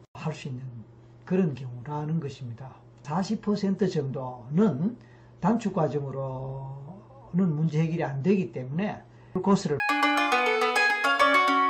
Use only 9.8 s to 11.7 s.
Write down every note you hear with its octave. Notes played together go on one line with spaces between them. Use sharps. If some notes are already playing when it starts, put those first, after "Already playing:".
Already playing: G#5
D4
D4
F4
B3
A4
B3
G#4 G#5
G#4
C#4 F5
C#4 D5
F#4
C#4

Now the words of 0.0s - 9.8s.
할수 있는 그런 경우라는 것입니다. 40% 정도는 단축 과정으로는 문제 해결이 안 되기 때문에 풀코스를